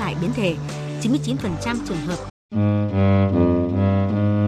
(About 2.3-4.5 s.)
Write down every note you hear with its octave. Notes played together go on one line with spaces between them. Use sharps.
G#2
G2
F2
G2
G#2